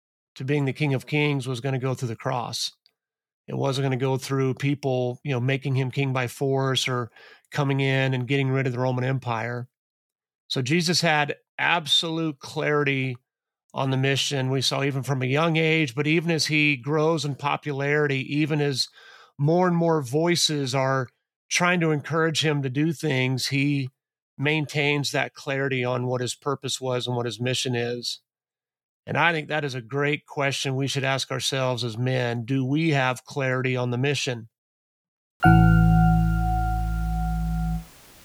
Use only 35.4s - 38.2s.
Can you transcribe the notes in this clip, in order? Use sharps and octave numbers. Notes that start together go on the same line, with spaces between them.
A1 E3 F#5 F6